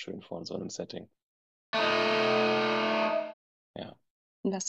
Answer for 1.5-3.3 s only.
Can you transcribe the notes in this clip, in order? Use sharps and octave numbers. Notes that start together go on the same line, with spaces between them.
A3 D#4